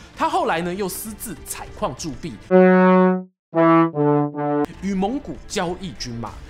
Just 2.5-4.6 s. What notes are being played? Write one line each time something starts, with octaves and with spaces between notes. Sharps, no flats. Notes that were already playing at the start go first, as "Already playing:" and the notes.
Already playing: F#3
E3
D3
D3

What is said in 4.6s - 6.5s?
与蒙古交易军马，